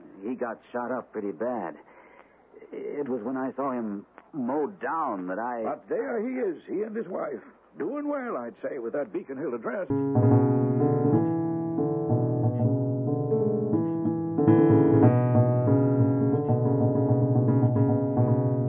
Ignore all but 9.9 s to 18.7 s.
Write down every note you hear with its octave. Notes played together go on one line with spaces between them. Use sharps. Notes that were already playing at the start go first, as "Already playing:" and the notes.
Already playing: C#3
B2
C#3
B2
D3
D3
E3
D3
B2
B2
B2
C#3
D3
A3
G#3
E3
E3
D3
E3
D3
C#3
C#3
B2
B2
C#3
C#3
C#3
D3
B2
C#3
B2
C#3
B2
C#3
B2
C#3
B2
C#3
B2
B2
C#3